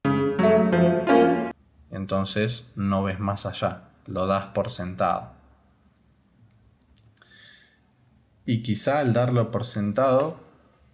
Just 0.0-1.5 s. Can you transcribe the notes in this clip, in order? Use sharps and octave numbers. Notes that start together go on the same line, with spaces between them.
C#3
F#3 A3
F3
A#3 C#4 F4